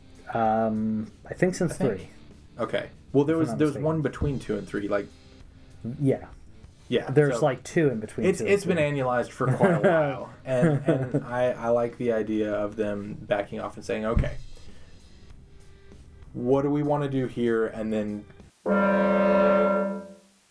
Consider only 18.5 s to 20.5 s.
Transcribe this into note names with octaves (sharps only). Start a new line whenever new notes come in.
F2 F#3 G3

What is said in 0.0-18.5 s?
Um, I think since think. three. Okay. Well, there If was there was one between two and three. Like Yeah. yeah, There's so like two in between. it's it's been three. annualized for quite a while, and and I I like the idea of them backing off and saying okay, what do we want to do here, and then